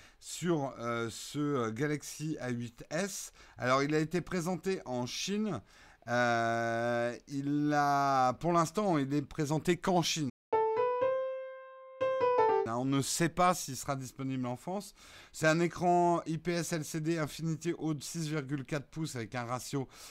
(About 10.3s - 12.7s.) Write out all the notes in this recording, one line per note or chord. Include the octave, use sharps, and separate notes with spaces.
A4
B4
C5
C5
B4
A4
G4